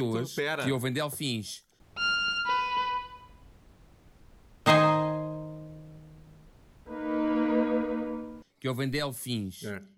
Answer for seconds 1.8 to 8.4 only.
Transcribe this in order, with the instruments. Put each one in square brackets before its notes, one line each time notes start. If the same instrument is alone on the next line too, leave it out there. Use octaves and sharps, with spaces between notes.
[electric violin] F6
B4
[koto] D#3 D#4 C5 D#5 G#5
[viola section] A#3 D#4 B4